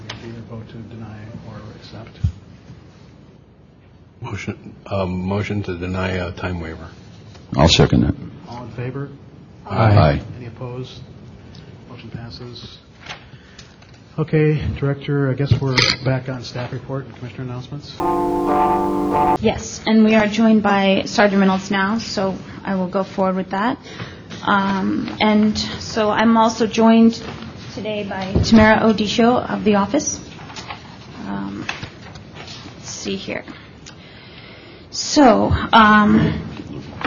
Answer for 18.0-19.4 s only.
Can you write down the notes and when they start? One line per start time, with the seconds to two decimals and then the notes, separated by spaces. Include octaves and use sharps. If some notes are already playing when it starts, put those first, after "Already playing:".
Already playing: G2 D3 F3
18.47 G2 D3 F3
19.11 G2 D3 F3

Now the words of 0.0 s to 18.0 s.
We can either vote to deny or accept. Motion, um, motion to deny a time waiver. I'll second that. All in favor? Aye. Aye. Any opposed? Motion passes. Okay, Director, I guess we're back on staff report and commissioner announcements.